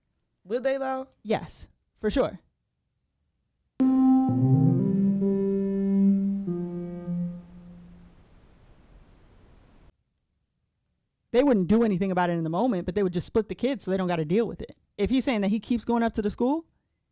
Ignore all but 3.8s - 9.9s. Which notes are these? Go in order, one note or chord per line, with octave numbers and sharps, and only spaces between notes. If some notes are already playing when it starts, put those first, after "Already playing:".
Already playing: C4
A#2
C3
D#3
F3
G3
G3
F3